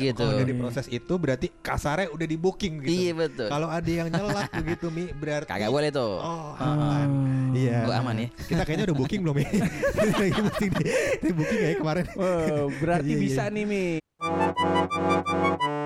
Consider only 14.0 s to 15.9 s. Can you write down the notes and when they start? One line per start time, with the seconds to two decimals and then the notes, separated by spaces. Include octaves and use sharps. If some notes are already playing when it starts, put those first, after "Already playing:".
14.22 F#2 E3 D6
14.40 A5
14.57 F#2 E3 B5
14.74 B5
14.91 F#2 E3 D6
15.09 D6
15.26 F#2 E3 D6
15.43 C#6
15.60 D3 B5